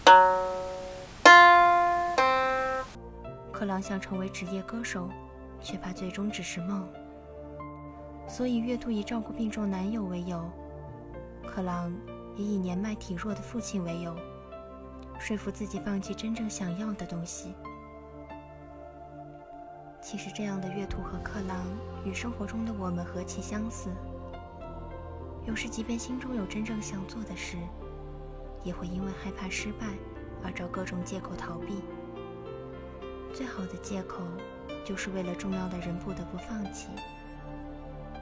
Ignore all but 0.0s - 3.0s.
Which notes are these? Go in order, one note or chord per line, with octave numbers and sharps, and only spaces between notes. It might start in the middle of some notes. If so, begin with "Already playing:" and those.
F#3
F4
C4